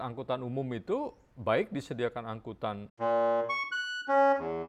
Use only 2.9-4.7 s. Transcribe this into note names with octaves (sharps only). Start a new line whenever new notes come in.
A#2
C#6
F#6
C#4
E2